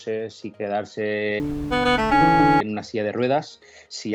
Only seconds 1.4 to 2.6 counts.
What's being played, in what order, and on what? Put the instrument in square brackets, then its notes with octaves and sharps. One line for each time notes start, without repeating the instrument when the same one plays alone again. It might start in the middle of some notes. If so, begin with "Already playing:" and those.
Already playing: [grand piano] D3
[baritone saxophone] B3
B3
A3
[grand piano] D3 [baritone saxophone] C#4
[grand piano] E3
D3
D3